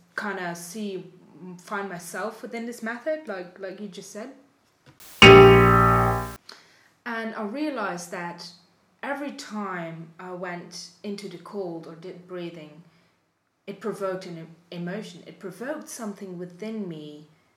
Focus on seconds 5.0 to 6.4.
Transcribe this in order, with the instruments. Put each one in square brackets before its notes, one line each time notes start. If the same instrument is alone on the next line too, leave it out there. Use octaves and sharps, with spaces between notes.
[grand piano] A#1 G4 C#7 D#7 F7